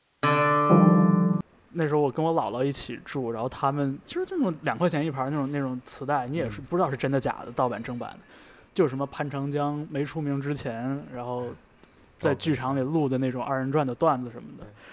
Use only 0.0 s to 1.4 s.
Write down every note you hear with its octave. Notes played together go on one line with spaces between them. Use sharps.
D3
D#3 F3 G3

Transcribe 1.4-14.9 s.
那时候我跟我姥姥一起住，然后他们其实这种两块钱一盘那种那种磁带，你也是不知道是真的假的，盗版正版的，就是什么潘长江没出名之前，然后在剧场里录的那种二人转的段子什么的，